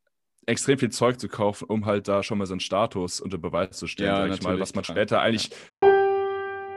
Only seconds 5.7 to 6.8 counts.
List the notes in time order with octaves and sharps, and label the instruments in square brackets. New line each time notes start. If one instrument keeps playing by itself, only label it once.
[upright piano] G4 G5